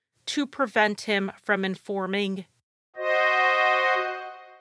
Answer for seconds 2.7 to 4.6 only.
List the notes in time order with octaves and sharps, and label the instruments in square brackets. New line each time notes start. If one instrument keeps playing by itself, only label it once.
[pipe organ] F#4 C5 D#5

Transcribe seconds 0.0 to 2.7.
to prevent him from informing